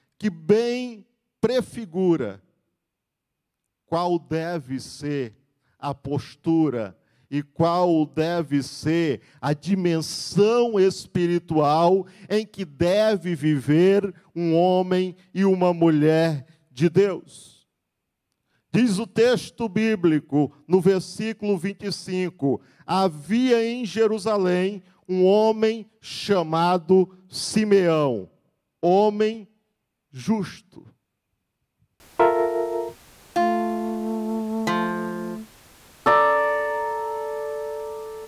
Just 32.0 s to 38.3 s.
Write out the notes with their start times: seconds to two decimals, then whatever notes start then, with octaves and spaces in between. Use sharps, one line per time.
32.19 F4 A4 A#4 E5 A#5
33.36 A3 F4
34.67 F3
36.06 A4 D5 A#5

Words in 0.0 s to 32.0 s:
que bem prefigura qual deve ser a postura e qual deve ser a dimensão espiritual em que deve viver um homem e uma mulher de Deus. Diz o texto bíblico, no versículo 25: Havia em Jerusalém um homem chamado Simeão, homem justo.